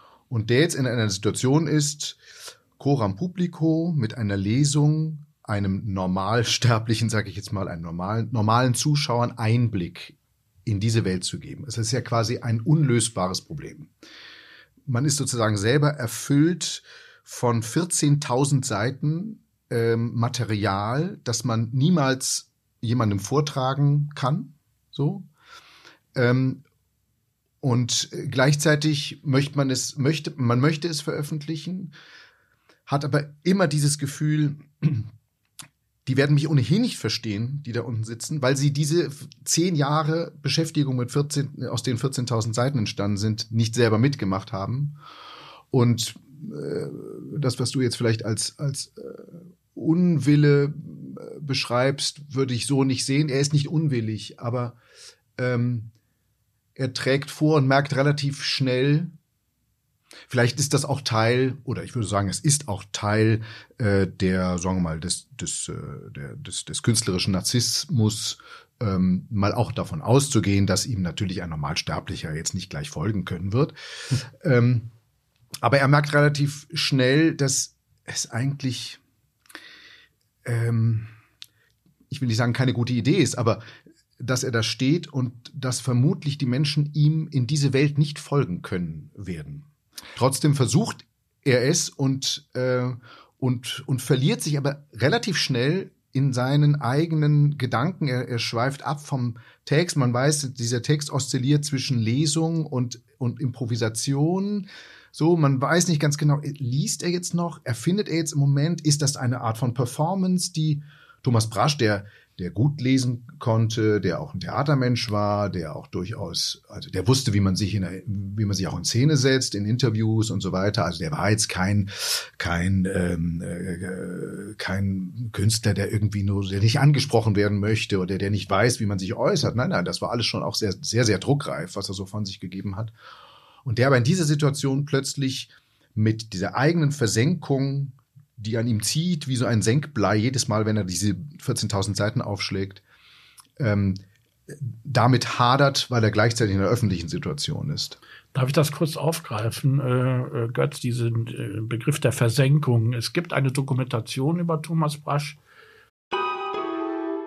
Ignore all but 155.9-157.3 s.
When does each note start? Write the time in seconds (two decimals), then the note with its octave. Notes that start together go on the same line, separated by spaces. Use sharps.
156.13 F#4 G4 G#5 B5 D#6
156.54 E4 F#4 G#4 A4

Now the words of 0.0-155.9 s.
und der jetzt in einer Situation ist, coram publico mit einer Lesung einem Normalsterblichen, sage ich jetzt mal, einem normalen, normalen Zuschauern Einblick in diese Welt zu geben. Es ist ja quasi ein unlösbares Problem. Man ist sozusagen selber erfüllt von 14.000 Seiten ähm, Material, das man niemals jemandem vortragen kann, so. Ähm, und gleichzeitig möchte man es, möchte, man möchte es veröffentlichen, hat aber immer dieses Gefühl, die werden mich ohnehin nicht verstehen, die da unten sitzen, weil sie diese zehn Jahre Beschäftigung mit 14, aus den 14.000 Seiten entstanden sind, nicht selber mitgemacht haben. Und äh, das, was du jetzt vielleicht als, als äh, Unwille äh, beschreibst, würde ich so nicht sehen. Er ist nicht unwillig, aber ähm, er trägt vor und merkt relativ schnell, Vielleicht ist das auch Teil, oder ich würde sagen, es ist auch Teil äh, der, sagen wir mal, des, des, äh, der, des, des künstlerischen Narzissmus, ähm, mal auch davon auszugehen, dass ihm natürlich ein Normalsterblicher jetzt nicht gleich folgen können wird. ähm, aber er merkt relativ schnell, dass es eigentlich, ähm, ich will nicht sagen, keine gute Idee ist, aber dass er da steht und dass vermutlich die Menschen ihm in diese Welt nicht folgen können werden. Trotzdem versucht er es und, äh, und, und verliert sich aber relativ schnell in seinen eigenen Gedanken. Er, er schweift ab vom Text. Man weiß, dieser Text oszilliert zwischen Lesung und, und Improvisation. So, man weiß nicht ganz genau, liest er jetzt noch? Erfindet er jetzt im Moment? Ist das eine Art von Performance, die Thomas Brasch, der der gut lesen konnte, der auch ein Theatermensch war, der auch durchaus, also der wusste, wie man sich in, wie man sich auch in Szene setzt, in Interviews und so weiter. Also der war jetzt kein kein ähm, äh, kein Künstler, der irgendwie nur der nicht angesprochen werden möchte oder der nicht weiß, wie man sich äußert. Nein, nein, das war alles schon auch sehr sehr sehr druckreif, was er so von sich gegeben hat. Und der aber in dieser Situation plötzlich mit dieser eigenen Versenkung die an ihm zieht, wie so ein Senkblei, jedes Mal, wenn er diese 14.000 Seiten aufschlägt, ähm, damit hadert, weil er gleichzeitig in einer öffentlichen Situation ist. Darf ich das kurz aufgreifen, äh, äh, Götz, diesen äh, Begriff der Versenkung? Es gibt eine Dokumentation über Thomas Brasch,